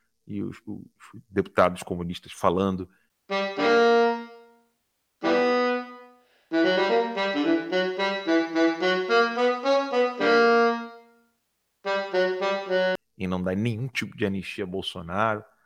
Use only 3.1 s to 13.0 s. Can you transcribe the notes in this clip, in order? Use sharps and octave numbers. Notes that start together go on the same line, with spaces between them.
G3
D3 G3 A#3
E3 G3 B3
E3
F#3
G3
A#3
G3
D3
E3
F#3
G3
E3
E3
F#3
A#3
B3
C#4
B3
D3 G3 A#3
G3
F#3
G3
F#3